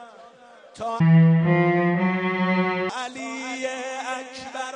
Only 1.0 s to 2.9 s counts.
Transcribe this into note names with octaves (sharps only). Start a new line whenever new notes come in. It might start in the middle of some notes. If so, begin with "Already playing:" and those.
Already playing: E3
F3
F#3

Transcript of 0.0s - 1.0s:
تا